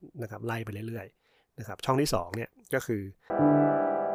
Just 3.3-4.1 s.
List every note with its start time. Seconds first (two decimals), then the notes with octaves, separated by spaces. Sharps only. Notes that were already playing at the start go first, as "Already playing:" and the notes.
Already playing: G#2 E3 G3 B3 E4
3.39 D3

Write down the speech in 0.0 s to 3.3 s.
นะครับไล่ไปเรื่อยๆนะครับช่องที่2เนี่ยก็คือ